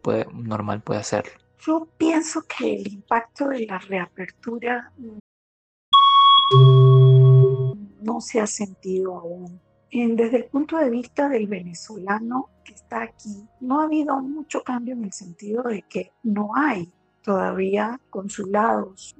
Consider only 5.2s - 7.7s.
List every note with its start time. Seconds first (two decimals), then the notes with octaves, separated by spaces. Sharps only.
5.93 C#6
6.53 C3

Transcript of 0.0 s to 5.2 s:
puede, normal puede hacerlo. Yo pienso que el impacto de la reapertura